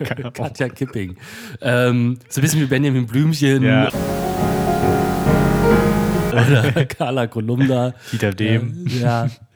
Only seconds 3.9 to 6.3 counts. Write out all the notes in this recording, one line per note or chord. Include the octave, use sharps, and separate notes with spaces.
F#1 F2 C#3 G#3 C#5
F4
F#4
F#1 F2 C#3 G#3 G#4
F#4
F4
F#1 F2 C#3 G#3 F#4
F#1 F2 C#3 G#3
A#4
G#1 F#2 F3 G#3 G#4
F3 G#3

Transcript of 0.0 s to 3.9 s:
Katja Kipping. Ähm, so ein bisschen wie Benjamin Blümchen Ja.